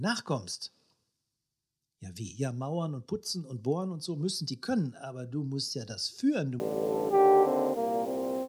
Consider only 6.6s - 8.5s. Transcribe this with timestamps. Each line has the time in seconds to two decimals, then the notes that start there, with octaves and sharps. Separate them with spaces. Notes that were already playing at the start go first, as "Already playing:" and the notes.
Already playing: A1 G2 D3
6.81 A4
7.11 D#2 D3 G4
7.44 C4
7.75 C2 A#2 A#3
8.06 C4